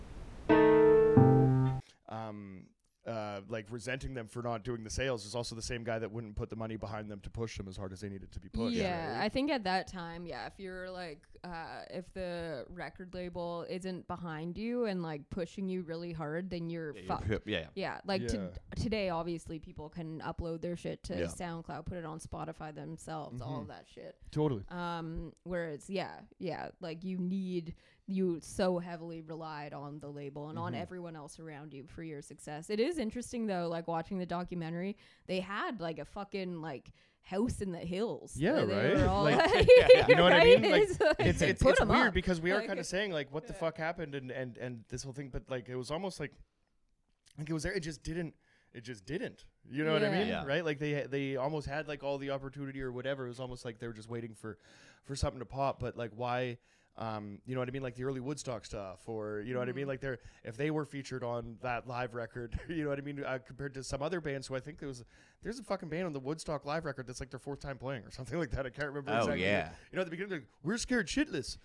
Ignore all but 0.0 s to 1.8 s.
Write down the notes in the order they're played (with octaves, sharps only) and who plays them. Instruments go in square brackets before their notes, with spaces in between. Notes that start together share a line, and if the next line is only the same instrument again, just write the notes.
[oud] D#3 A3 [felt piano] D#4
[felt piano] C3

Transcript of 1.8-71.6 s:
Um, uh, like resenting them for not doing the sales is also the same guy that wouldn't put the money behind them to push them as hard as they needed to be pushed. yeah, right? I think at that time, yeah, if you're like, uh, if the record label isn't behind you and like pushing you really hard, then you're Yeah, fucked. you're- yeah. Yeah, like Yeah. To, today, obviously, people can upload their shit to Yeah. SoundCloud, put it on Spotify themselves, all of that shit. totally. Um, whereas, yeah, yeah, like you need you so heavily relied on the label and Mm-hmm. on everyone else around you for your success. It is interesting though, like watching the documentary, they had like a fucking like house in the hills. Yeah, right? all, Like, like, You know what I mean? Like, It's like, it's it's, put it's 'em weird up. because we are Like- kind of saying like what the fuck happened and and and this whole thing, but like it was almost like like it was there. It just didn't. It just didn't. You know what I mean? Yeah. Right? Like they they almost had like all the opportunity or whatever. It was almost like they were just waiting for for something to pop. But like why? Um, you know what I mean? Like the early Woodstock stuff, or you know what I mean? Mm-hmm. Like they're if they were featured on that live record, you know what I mean? Uh, compared to some other bands who I think there was there's a fucking band on the Woodstock live record that's like their fourth time playing or something like that. I can't remember. Oh, exactly. yeah. You know, at the beginning, like, we're scared shitless.